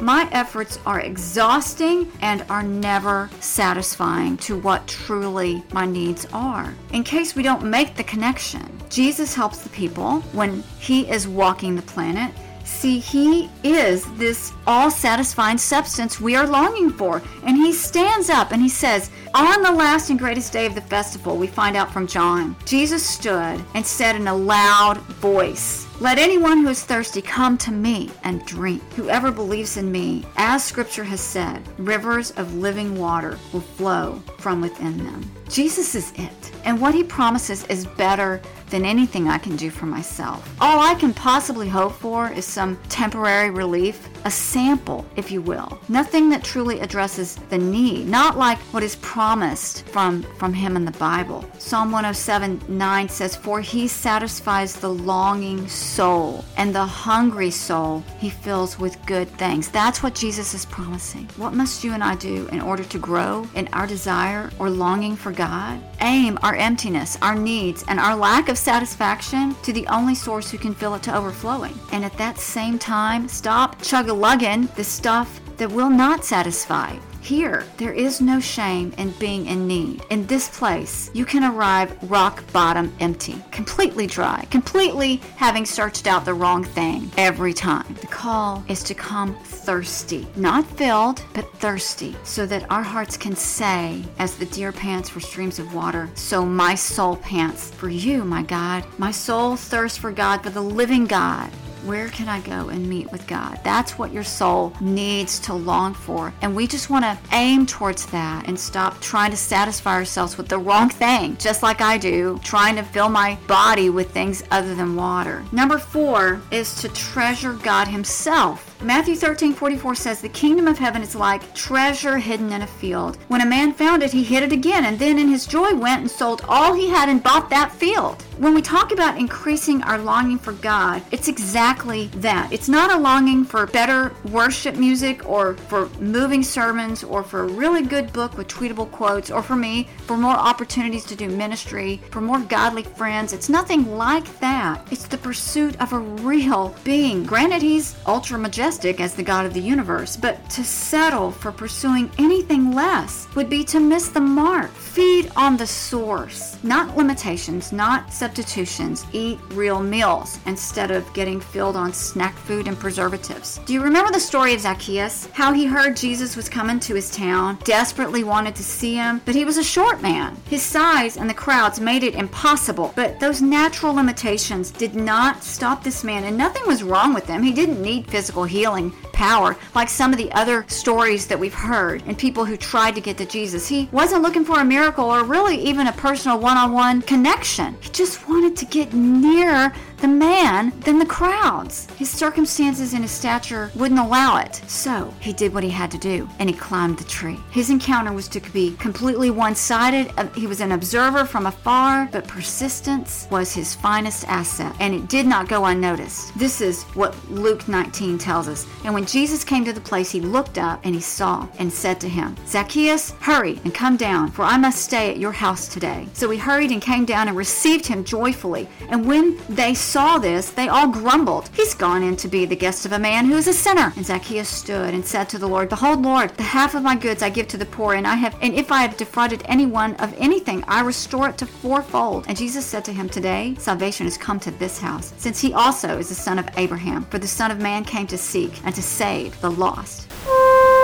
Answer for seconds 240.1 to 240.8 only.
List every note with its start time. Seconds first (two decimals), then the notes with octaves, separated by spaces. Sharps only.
240.29 C5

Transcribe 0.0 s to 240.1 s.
My efforts are exhausting and are never satisfying to what truly my needs are. In case we don't make the connection, Jesus helps the people when he is walking the planet. See, he is this all satisfying substance we are longing for. And he stands up and he says, On the last and greatest day of the festival, we find out from John, Jesus stood and said in a loud voice, Let anyone who is thirsty come to me and drink. Whoever believes in me, as scripture has said, rivers of living water will flow from within them. Jesus is it. And what he promises is better than anything I can do for myself. All I can possibly hope for is some temporary relief a sample, if you will. Nothing that truly addresses the need, not like what is promised from, from him in the Bible. Psalm 107 9 says, For he satisfies the longing soul, and the hungry soul he fills with good things. That's what Jesus is promising. What must you and I do in order to grow in our desire or longing for God? Aim our emptiness, our needs, and our lack of satisfaction to the only source who can fill it to overflowing. And at that same time, stop chug a lugging the stuff that will not satisfy. Here, there is no shame in being in need. In this place, you can arrive rock bottom empty, completely dry, completely having searched out the wrong thing every time. The call is to come thirsty, not filled, but thirsty, so that our hearts can say, as the deer pants for streams of water, so my soul pants for you, my God. My soul thirsts for God, for the living God. Where can I go and meet with God? That's what your soul needs to long for. And we just want to aim towards that and stop trying to satisfy ourselves with the wrong thing, just like I do, trying to fill my body with things other than water. Number four is to treasure God Himself. Matthew 13 44 says, The kingdom of heaven is like treasure hidden in a field. When a man found it, he hid it again, and then in his joy went and sold all he had and bought that field. When we talk about increasing our longing for God, it's exactly that. It's not a longing for better worship music or for moving sermons or for a really good book with tweetable quotes or for me for more opportunities to do ministry, for more godly friends. It's nothing like that. It's the pursuit of a real being. Granted, he's ultra majestic as the God of the universe, but to settle for pursuing anything less would be to miss the mark. Feed on the source, not limitations, not substitutions. Eat real meals instead of getting filled on snack food and preservatives. Do you remember the story of Zacchaeus? How he heard Jesus was coming to his town, desperately wanted to see him, but he was a short man. His size and the crowds made it impossible, but those natural limitations did not stop this man, and nothing was wrong with him. He didn't need physical healing power like some of the other stories that we've heard and people who tried to get to Jesus. He wasn't looking for a miracle or really even a personal one on one connection. He just wanted to get nearer the man than the crowds. His circumstances and his stature wouldn't allow it. So he did what he had to do and he climbed the tree. His encounter was to be completely one sided. Uh, he was an observer from afar, but persistence was his finest asset and it did not go unnoticed. This is what Luke 19 tells us. And when Jesus came to the place, he looked up and he saw and said to him, Zacchaeus, hurry and come down, for I must stay at your house today. So he hurried and came down and received him joyfully. And when they saw this, they all grumbled, He's gone in to be the guest of a man who is a sinner. And Zacchaeus stood and said to the Lord, Behold, Lord, the half of my goods I give to the poor, and I have and if I have defrauded anyone of anything, I restore it to fourfold. And Jesus said to him, Today salvation has come to this house, since he also is the son of Abraham. For the Son of Man came to seek and to save the lost.